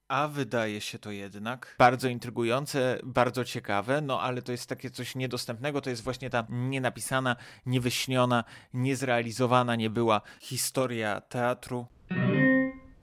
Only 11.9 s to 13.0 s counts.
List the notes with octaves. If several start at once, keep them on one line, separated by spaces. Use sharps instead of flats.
F#3
B2
G3
D3
C4